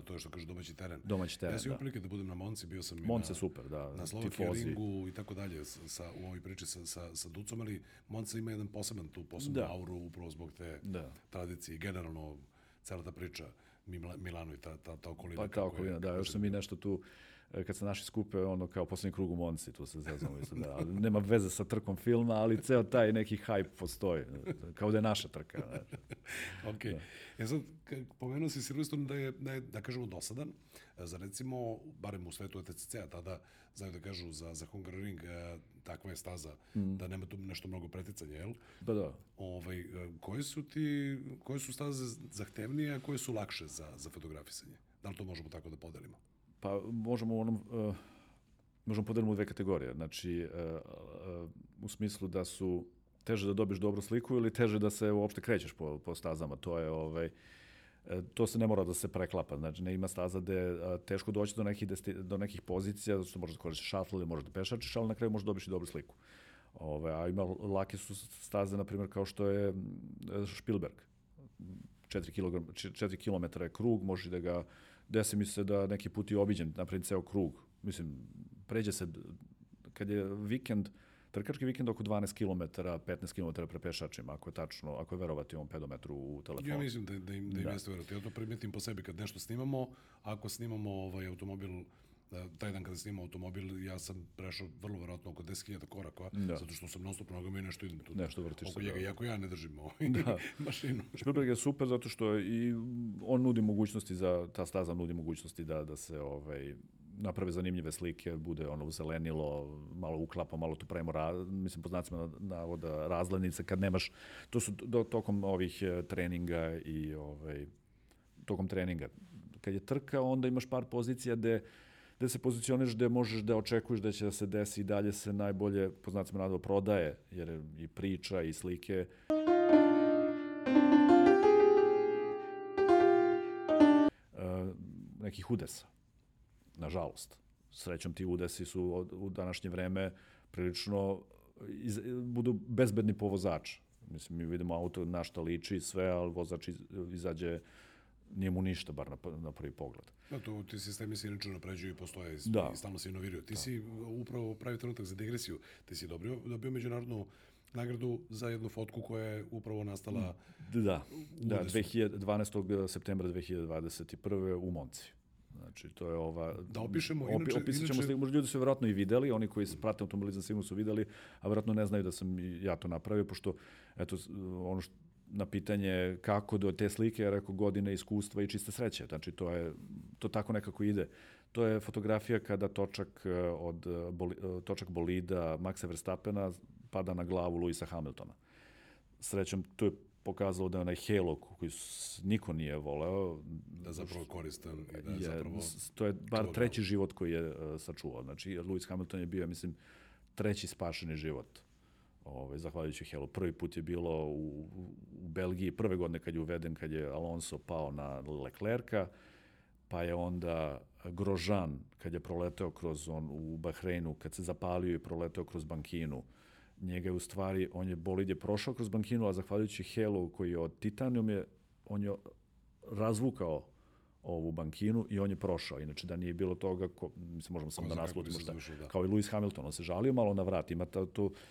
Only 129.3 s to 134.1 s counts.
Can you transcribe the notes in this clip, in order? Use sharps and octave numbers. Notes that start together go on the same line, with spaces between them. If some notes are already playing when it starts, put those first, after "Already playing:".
Already playing: D#4
F4
D#4
D4
C4
D4
D4
F4
G4
G#4
G4
G4
G4
F4
G4
D#4
D4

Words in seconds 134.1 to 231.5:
uh, nekih udesa. Nažalost. Srećom ti udesi su od, u današnje vreme prilično iz, budu bezbedni po vozača. Mislim, mi vidimo auto na šta liči sve, ali vozač iz, izađe nije mu ništa, bar na, na prvi pogled. Da, to ti sistemi se inače napređuju i postoje Da. i stalno se inoviraju. Ti si upravo pravi trenutak za digresiju. Ti si dobio, dobio međunarodnu nagradu za jednu fotku koja je upravo nastala Da, da, Udesu. 2012. septembra 2021. u Monci. Znači, to je ova... Da opišemo, Opi, inače- opisat ćemo inače- možda ljudi su verovatno i videli, oni koji se prate automobilizam sigurno su videli, a verovatno ne znaju da sam ja to napravio, pošto, eto, ono što, na pitanje kako do te slike, ja rekao godine iskustva i čiste sreće. Znači, to je, to tako nekako ide. To je fotografija kada točak eh, od eh, boli, eh, točak bolida Maxa Verstappena pada na glavu Luisa Hamiltona srećom to je pokazalo da je onaj Halo koji niko nije voleo, da zapravo je koristan i da je, je, zapravo... to je bar treći život koji je uh, sačuvao. Znači, Lewis Hamilton je bio, mislim, treći spašeni život. Ovaj, zahvaljujući Halo. Prvi put je bilo u, u Belgiji, prve godine kad je uveden, kad je Alonso pao na Leclerca, pa je onda Grožan, kad je proleteo kroz on u Bahreinu, kad se zapalio i proleteo kroz bankinu, njega je u stvari, on je bolid je prošao kroz bankinu, a zahvaljujući Halo koji je od titanijum je, on je razvukao ovu bankinu i on je prošao. Inače, da nije bilo toga, ko, mislim, možemo samo da naslutimo šta. završilo, da. Kao i Lewis Hamilton, on se žalio malo na vrat. Ima ta, to,